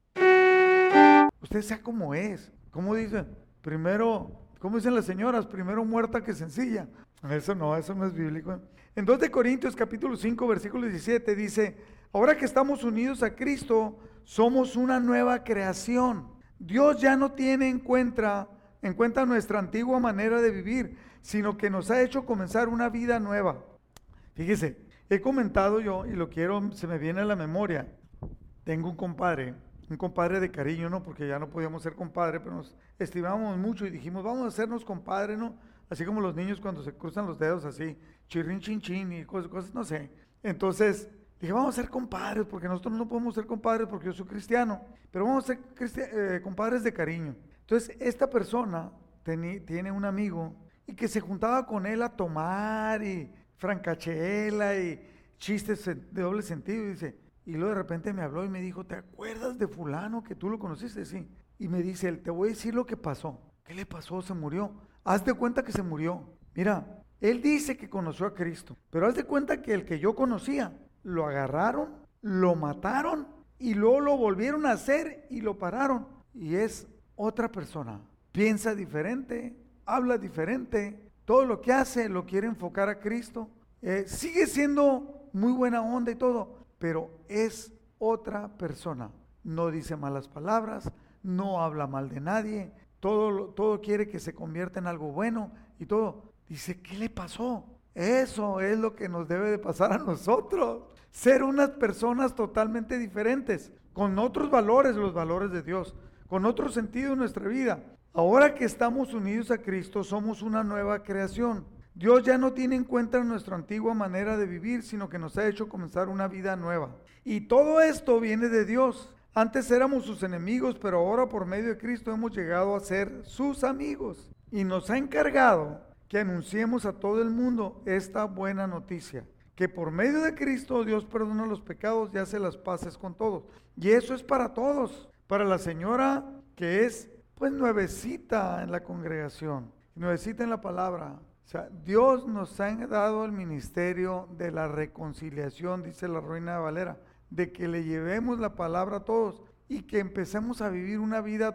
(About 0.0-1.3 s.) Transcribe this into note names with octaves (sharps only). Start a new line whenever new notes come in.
F#4
D4 G4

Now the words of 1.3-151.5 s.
Usted sea como es. Como dice, primero como dicen las señoras, primero muerta que sencilla. Eso no, eso no es bíblico. En 2 de Corintios capítulo 5 versículo 17 dice, ahora que estamos unidos a Cristo, somos una nueva creación. Dios ya no tiene en cuenta, en cuenta nuestra antigua manera de vivir, sino que nos ha hecho comenzar una vida nueva. Fíjese, he comentado yo y lo quiero, se me viene a la memoria. Tengo un compadre un compadre de cariño, ¿no? Porque ya no podíamos ser compadre, pero nos estimábamos mucho y dijimos, vamos a hacernos compadre, ¿no? Así como los niños cuando se cruzan los dedos así, chirrin chin chin y cosas, cosas, no sé. Entonces, dije, vamos a ser compadres, porque nosotros no podemos ser compadres porque yo soy cristiano, pero vamos a ser eh, compadres de cariño. Entonces, esta persona tiene un amigo y que se juntaba con él a tomar y francachela y chistes de doble sentido y dice, y luego de repente me habló y me dijo, ¿te acuerdas de fulano que tú lo conociste? Sí. Y me dice, él, te voy a decir lo que pasó. ¿Qué le pasó? Se murió. Haz de cuenta que se murió. Mira, Él dice que conoció a Cristo, pero haz de cuenta que el que yo conocía, lo agarraron, lo mataron y luego lo volvieron a hacer y lo pararon. Y es otra persona. Piensa diferente, habla diferente, todo lo que hace lo quiere enfocar a Cristo. Eh, sigue siendo muy buena onda y todo, pero es otra persona. No dice malas palabras, no habla mal de nadie, todo, quiere que se convierta en algo bueno y todo. Dice, ¿qué le pasó? Eso es lo que nos debe de pasar a nosotros. Ser unas personas totalmente diferentes, con otros valores, los valores de Dios, con otro sentido en nuestra vida. Ahora que estamos unidos a Cristo, somos una nueva creación. Dios ya no tiene en cuenta nuestra antigua manera de vivir, sino que nos ha hecho comenzar una vida nueva. Y todo esto viene de Dios. Antes éramos sus enemigos, pero ahora por medio de Cristo hemos llegado a ser sus amigos. Y nos ha encargado que anunciemos a todo el mundo esta buena noticia, que por medio de Cristo Dios perdona los pecados y hace las paces con todos. Y eso es para todos, para la señora que es pues nuevecita en la congregación, nuevecita en la palabra. O sea, Dios nos ha dado el ministerio de la reconciliación, dice la Reina Valera, de que le llevemos la palabra a todos y que empecemos a vivir una vida